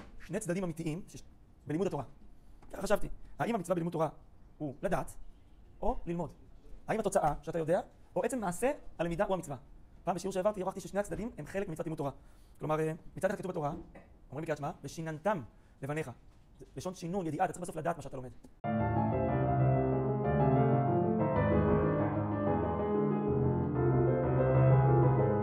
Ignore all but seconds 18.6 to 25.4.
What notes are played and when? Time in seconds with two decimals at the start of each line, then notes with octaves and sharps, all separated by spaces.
18.64 A2 D5 F5
18.80 A1 F5 A5
18.96 A1 E5 G#5
19.12 A1 C5 E5
19.28 C2 D5 F5
19.44 C2 F5
19.59 C2 C5 E5
19.75 C3
19.92 G#3
20.07 G#3
20.23 D2 D5 F5
20.39 C3 E5 G#5
20.56 A3 D5 F5
20.71 G#2
20.88 F3
21.04 A3
21.19 G#2 C5 E5
21.35 G#1 B4 D5
21.51 G#1 G#4
21.68 G#1
21.83 D4
22.00 G#2
22.16 G#2
22.31 D4
22.47 E2 G#4
22.63 G#3 G#4
22.79 G#3
22.94 D3
23.11 D3 G#4
23.27 F1
23.43 F2
23.59 D3
23.75 C2 F4 A4
23.91 B2 F4 A4
24.07 B2 A4 C5
24.23 C2 B4 D5
24.38 C3 C5 E5
24.54 C2 C5 E5
24.70 E3 G#4 B4
24.86 C2 F4 A4
25.03 G#2 G#4 B4
25.18 G#3 A4 C5